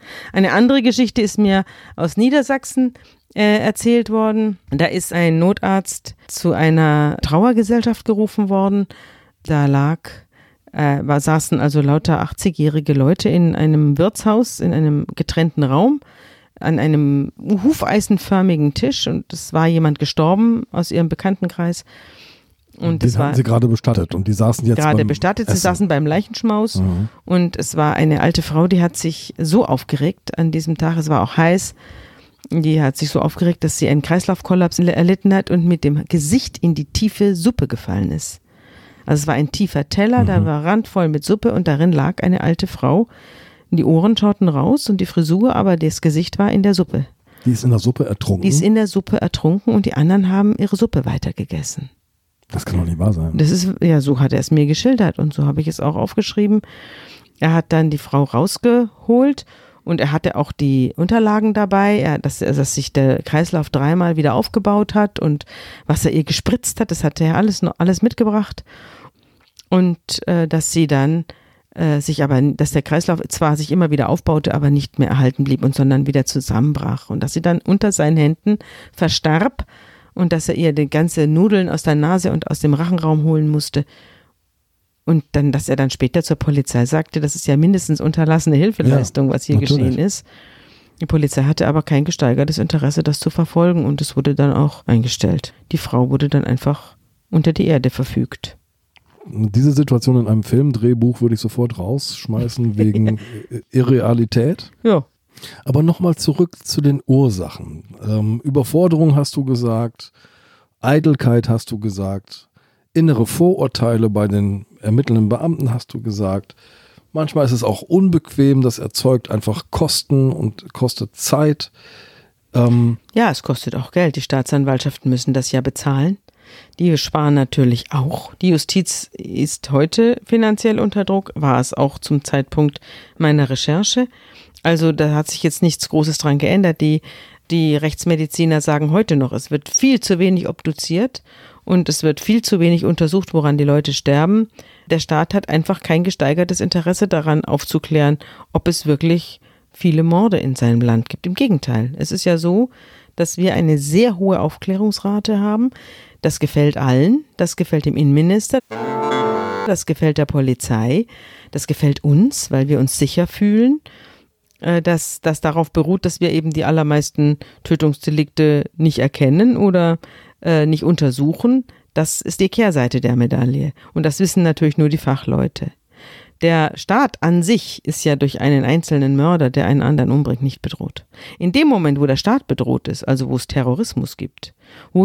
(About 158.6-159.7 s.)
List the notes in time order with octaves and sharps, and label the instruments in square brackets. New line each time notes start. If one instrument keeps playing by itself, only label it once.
[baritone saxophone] A2
[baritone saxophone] A#2 [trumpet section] A3 D4 F4 A4
[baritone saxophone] C3
D3
C3
A2
G2